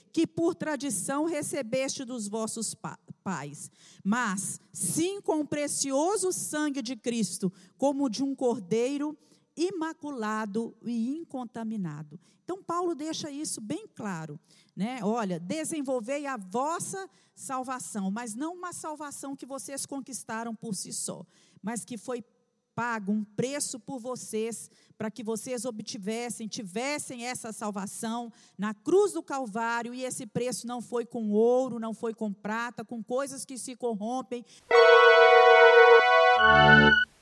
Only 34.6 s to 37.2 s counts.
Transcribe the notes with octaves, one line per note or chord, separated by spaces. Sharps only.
A#4 B4 E5 F#5 C#6
D2 A4 F#6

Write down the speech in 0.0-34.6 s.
que por tradição recebeste dos vossos pais, mas sim com o precioso sangue de Cristo, como de um cordeiro imaculado e incontaminado. Então Paulo deixa isso bem claro, né? Olha, desenvolvei a vossa salvação, mas não uma salvação que vocês conquistaram por si só, mas que foi pago um preço por vocês, para que vocês obtivessem, tivessem essa salvação na cruz do Calvário, e esse preço não foi com ouro, não foi com prata, com coisas que se corrompem,